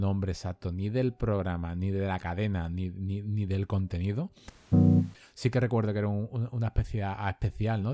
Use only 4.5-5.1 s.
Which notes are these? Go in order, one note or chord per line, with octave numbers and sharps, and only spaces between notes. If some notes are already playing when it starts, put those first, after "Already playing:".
G2 D#3 F#3 B3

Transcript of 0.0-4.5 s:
nombre exacto ni del programa, ni de la cadena, ni, ni, del contenido,